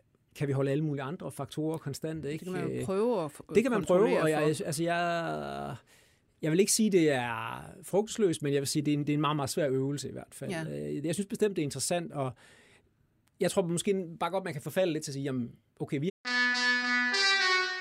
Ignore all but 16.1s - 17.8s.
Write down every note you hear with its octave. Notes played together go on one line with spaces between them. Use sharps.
B3
B3
B3
G4
F#4